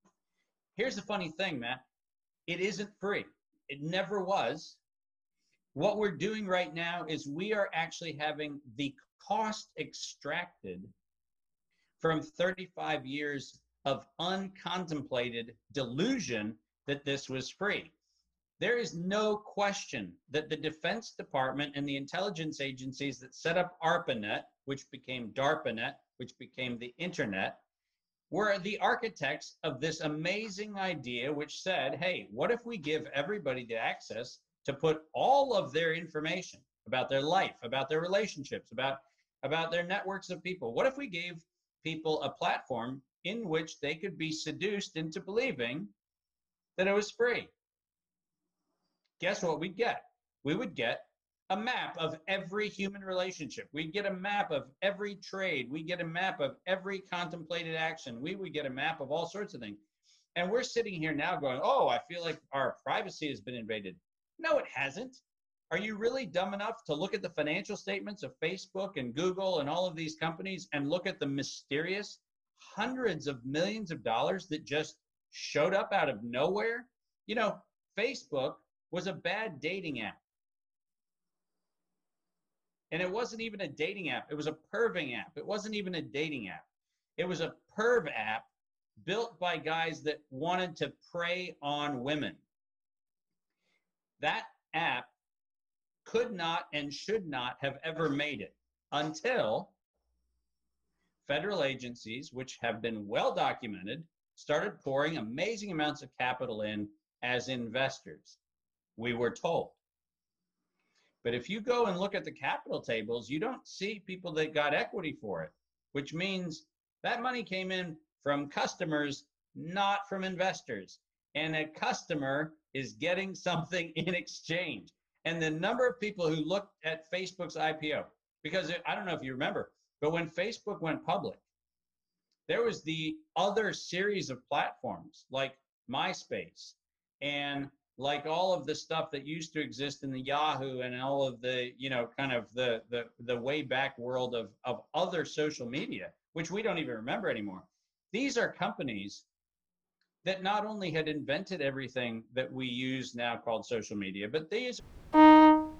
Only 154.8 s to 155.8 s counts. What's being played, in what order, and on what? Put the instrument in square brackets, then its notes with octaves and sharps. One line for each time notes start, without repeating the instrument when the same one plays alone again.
[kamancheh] D#4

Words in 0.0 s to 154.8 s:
Here's the funny thing matt. It isn't free. It never was. What we're doing right now is we are actually having the cost extracted from 35 years of uncontemplated delusion that this was free. There is no question that the Defense Department and the intelligence agencies that set up ARPANET, which became DARPANET, which became the Internet, were the architects of this amazing idea, which said, hey, what if we give everybody the access to put all of their information about their life, about their relationships, about, about their networks of people? What if we gave people a platform in which they could be seduced into believing that it was free. Guess what we'd get? We would get a map of every human relationship. We'd get a map of every trade. We'd get a map of every contemplated action. We would get a map of all sorts of things. And we're sitting here now going, oh, I feel like our privacy has been invaded. No, it hasn't. Are you really dumb enough to look at the financial statements of Facebook and Google and all of these companies and look at the mysterious hundreds of millions of dollars that just showed up out of nowhere? You know, Facebook was a bad dating app. And it wasn't even a dating app, it was a perving app. It wasn't even a dating app. It was a perv app built by guys that wanted to prey on women. That app could not and should not have ever made it until federal agencies, which have been well documented, started pouring amazing amounts of capital in as investors. We were told. But if you go and look at the capital tables, you don't see people that got equity for it, which means that money came in from customers, not from investors. and a customer is getting something in exchange. And the number of people who looked at Facebook's IPO, because I don't know if you remember, but when Facebook went public, there was the other series of platforms like MySpace and like all of the stuff that used to exist in the Yahoo and all of the, you know, kind of the the the way back world of of other social media, which we don't even remember anymore. These are companies that not only had invented everything that we use now called social media, but these